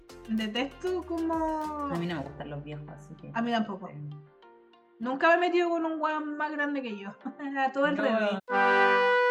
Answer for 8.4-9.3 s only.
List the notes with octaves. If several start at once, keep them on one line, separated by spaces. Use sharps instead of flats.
G3 B3 G4 B4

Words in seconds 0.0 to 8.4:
detesto como... A mí no me gustan los viejos, así que. A mí tampoco. Nunca me he metido con un weón más grande que yo. Era todo el No, revés.